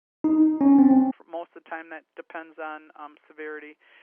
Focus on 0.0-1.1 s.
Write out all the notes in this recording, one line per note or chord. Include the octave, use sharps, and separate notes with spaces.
D#4
C#4
C4
C4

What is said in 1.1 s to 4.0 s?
For most of the time, that depends on um, severity.